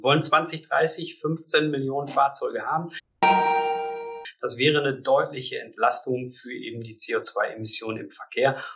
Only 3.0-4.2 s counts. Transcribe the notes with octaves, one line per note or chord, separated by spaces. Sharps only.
A#4 G5 A#5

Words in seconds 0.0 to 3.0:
Wir wollen 2030 15 Millionen Fahrzeuge haben.